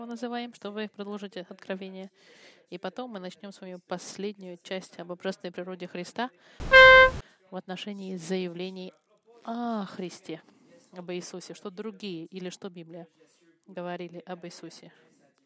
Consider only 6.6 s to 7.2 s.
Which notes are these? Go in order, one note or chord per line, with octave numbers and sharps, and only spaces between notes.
C5